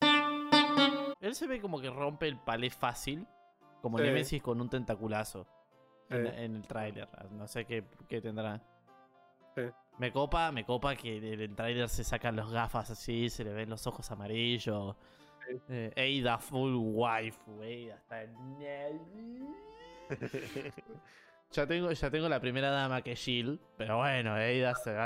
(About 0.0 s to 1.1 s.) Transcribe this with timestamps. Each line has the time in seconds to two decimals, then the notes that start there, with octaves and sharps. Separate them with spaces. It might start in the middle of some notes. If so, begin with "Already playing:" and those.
0.02 D4
0.52 D4
0.77 C#4